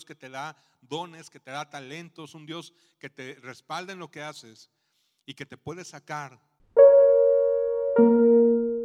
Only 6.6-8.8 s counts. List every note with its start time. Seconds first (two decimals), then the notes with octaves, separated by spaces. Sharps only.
6.77 A#4 C#5
7.96 A#3 A#4